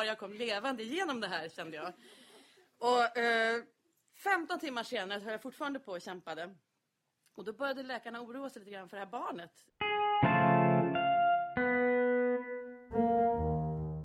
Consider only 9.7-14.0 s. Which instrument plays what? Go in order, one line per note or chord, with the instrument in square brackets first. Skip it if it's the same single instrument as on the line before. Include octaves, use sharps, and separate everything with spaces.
[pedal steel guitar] G#4
C#3 F3 A3 F4 A5
F5
B3
[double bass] A#3
D#2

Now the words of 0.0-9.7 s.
jag kom levande igenom det här kände jag. Och eh, 15 timmar senare höll jag fortfarande på och kämpade. Och då började läkarna oroa sig lite grann för det här barnet